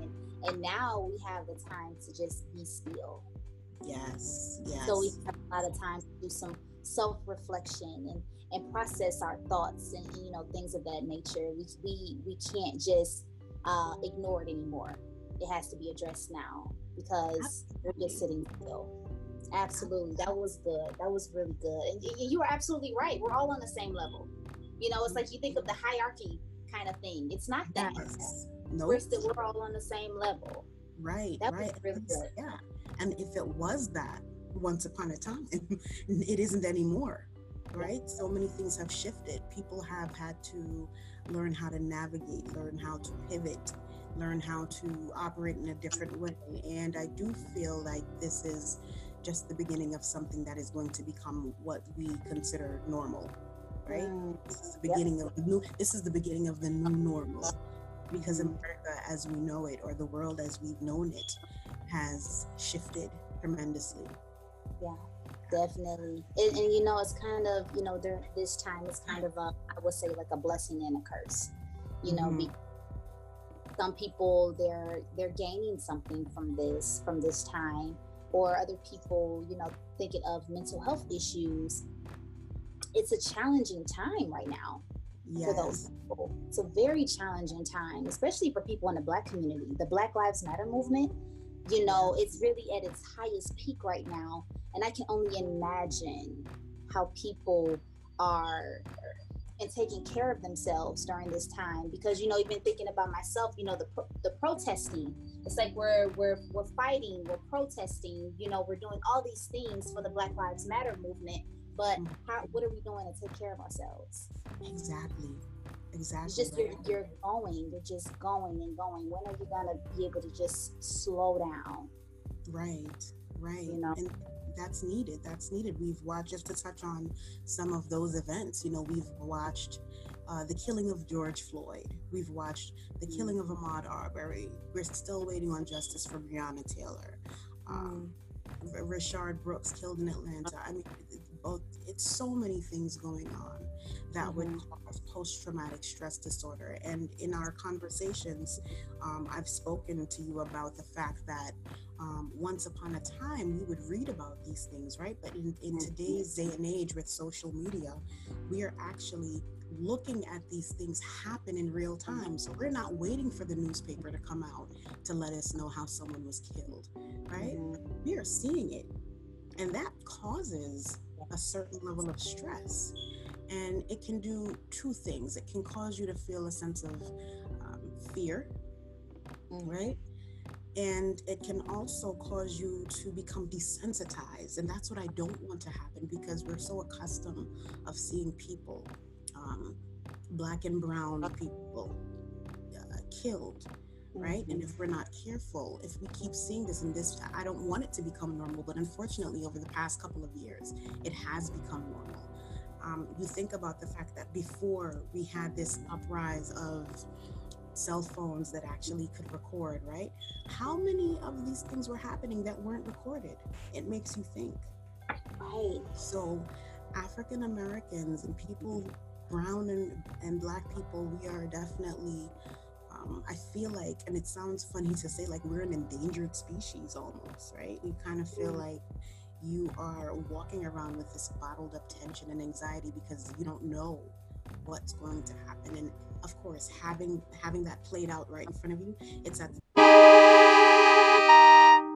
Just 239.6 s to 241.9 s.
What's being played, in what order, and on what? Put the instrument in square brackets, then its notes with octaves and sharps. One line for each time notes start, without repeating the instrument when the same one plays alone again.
[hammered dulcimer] D#4 [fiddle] G4 D#5 [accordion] G#4 G#5 B5
[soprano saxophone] A#5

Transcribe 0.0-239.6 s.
And, and now we have the time to just be still. Yes yes. So we have a lot of time to do some self-reflection and and process our thoughts and you know things of that nature. We we, we can't just uh, ignore it anymore. It has to be addressed now because Absolutely. we're just sitting still Absolutely. That was good. That was really good. And you were absolutely right. We're all on the same level. You know, it's like you think of the hierarchy kind of thing. It's not that. Yes. Nope. We're still we're all on the same level. Right. That right. was really good. Yeah. And if it was that once upon a time, it isn't anymore. Right? So many things have shifted. People have had to learn how to navigate, learn how to pivot, learn how to operate in a different way. And I do feel like this is just the beginning of something that is going to become what we consider normal right mm. this is the beginning yep. of the new this is the beginning of the new normal because america as we know it or the world as we've known it has shifted tremendously yeah definitely and, and you know it's kind of you know during this time it's kind of a, I would say like a blessing and a curse you know mm-hmm. some people they're they're gaining something from this from this time or other people, you know, thinking of mental health issues, it's a challenging time right now yes. for those people. It's a very challenging time, especially for people in the Black community. The Black Lives Matter movement, you know, it's really at its highest peak right now. And I can only imagine how people are and taking care of themselves during this time. Because you know even thinking about myself you know the the protesting. It's like we're we're we're fighting we're protesting you know we're doing all these things for the black lives matter movement. But mm-hmm. how what are we doing to take care of ourselves? Exactly. Exactly it's just you're, you're going you're just going and going. When are you gonna be able to just slow down? Right right. You know? And that's needed that's needed. We've watched just to touch on some of those events you know we've watched uh, the killing of george floyd. We've watched the mm. killing of ahmaud arbery. We're still waiting on justice for breonna taylor. Um, Rayshard Brooks killed in Atlanta. I mean, both it's so many things going on that mm-hmm. would cause post-traumatic stress disorder. And in our conversations, um, I've spoken to you about the fact that um, once upon a time we would read about these things, right? But in, in mm-hmm. today's day and age with social media, we are actually looking at these things happen in real time. So we're not waiting for the newspaper to come out to let us know how someone was killed, right? Mm-hmm. We are seeing it. And that causes a certain level of stress. And it can do two things it can cause you to feel a sense of um, fear, mm-hmm. right? And it can also cause you to become desensitized. And that's what I don't want to happen because we're so accustomed of seeing people um, black and brown people uh, killed right? Mm-hmm. and if we're not careful if we keep seeing this and this i don't want it to become normal but unfortunately over the past couple of years it has become normal. Um, you think about the fact that before we had this uprise of cell phones that actually could record right? How many of these things were happening that weren't recorded? It makes you think. Right. So african americans and people brown and, and black people, we are definitely, um, I feel like, and it sounds funny to say, like we're an endangered species almost, right? We kind of feel mm. like you are walking around with this bottled up tension and anxiety because you don't know what's going to happen and of course having having that played out right in front of you it's at the